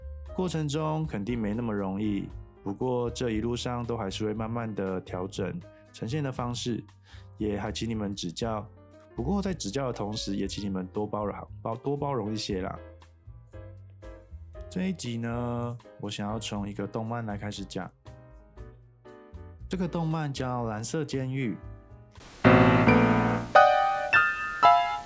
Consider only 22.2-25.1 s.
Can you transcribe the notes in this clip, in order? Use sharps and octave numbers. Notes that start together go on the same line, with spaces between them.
A1 B2 C4
A#1 A3 B3 D7
D5 D#5 F#5 G5 D#6 F#6
D#6 F6 G6 A6 E7
F5 G#5 B5 E6